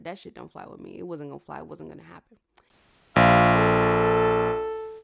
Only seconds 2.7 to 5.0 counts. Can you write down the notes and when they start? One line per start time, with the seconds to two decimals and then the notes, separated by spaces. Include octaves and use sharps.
3.16 A#1 F5
3.57 A4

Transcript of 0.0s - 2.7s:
That shit don't fly with me. It wasn't gonna fly. It wasn't gonna happen.